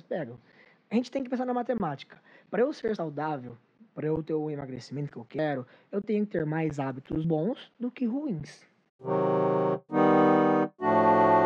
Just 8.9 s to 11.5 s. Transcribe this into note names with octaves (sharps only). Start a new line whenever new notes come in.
C3 D#3 F#3
D#3 G3 B3 D#4
A2 F3 A3 D4 F#4